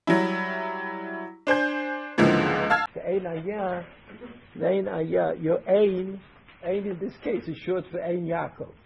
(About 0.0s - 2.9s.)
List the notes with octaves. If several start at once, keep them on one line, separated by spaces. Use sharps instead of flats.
F#3 G3 E4
D4 C5 G#5 G6
C#2 G#2 D3 E3 F3 A#3
F5 A5 E6 F6 G#6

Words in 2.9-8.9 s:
The Ein Ayah, the Ein Ayah, your Ein, Ein in this case is short for Ein Yaakov.